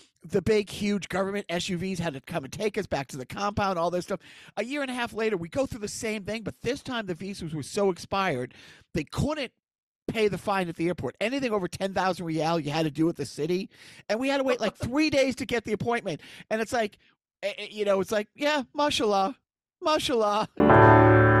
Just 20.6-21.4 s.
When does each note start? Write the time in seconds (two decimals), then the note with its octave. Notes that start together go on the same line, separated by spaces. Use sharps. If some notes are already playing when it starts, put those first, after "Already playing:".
Already playing: D2 D3 G3 D4 F#4
20.69 A2